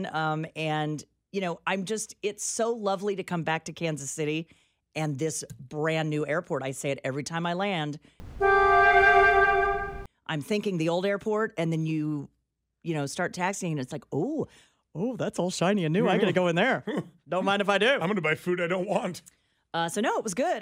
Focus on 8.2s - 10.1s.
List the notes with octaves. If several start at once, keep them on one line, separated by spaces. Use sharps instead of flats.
G4 G#4 F5